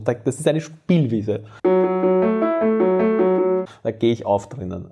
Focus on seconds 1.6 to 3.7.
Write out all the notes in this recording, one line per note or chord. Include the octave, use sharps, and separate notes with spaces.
F#3
F#3
F#3
A3
E4
A3
F#3
A3
F#3
F#3